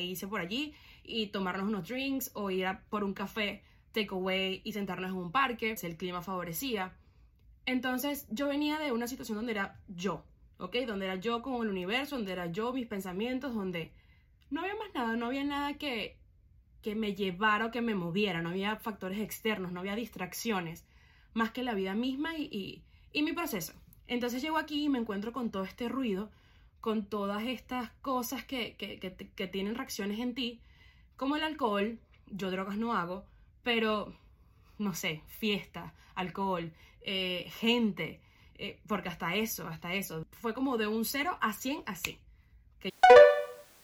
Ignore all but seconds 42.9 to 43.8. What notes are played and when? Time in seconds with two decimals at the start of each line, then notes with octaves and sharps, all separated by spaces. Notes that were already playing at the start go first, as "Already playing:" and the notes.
43.03 F#5
43.10 B4
43.16 D5